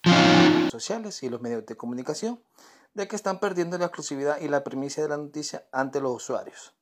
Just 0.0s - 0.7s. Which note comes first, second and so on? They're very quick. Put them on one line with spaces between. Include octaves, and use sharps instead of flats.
F3 F4 C#4 D#4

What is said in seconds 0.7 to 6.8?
sociales y los medios de comunicación, de que están perdiendo la exclusividad y la primicia de la noticia ante los usuarios.